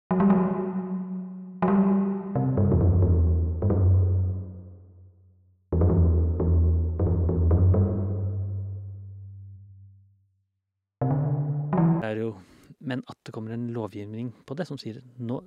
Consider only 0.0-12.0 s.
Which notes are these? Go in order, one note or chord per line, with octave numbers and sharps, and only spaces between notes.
F#3
G3
F#3
F#3
G3
C3
G2
E2
F#2
E2
G2
F#2
E2
F#2
E2
E2
F#2
E2
E2
F#2
G2
C3
D3
F#3
E3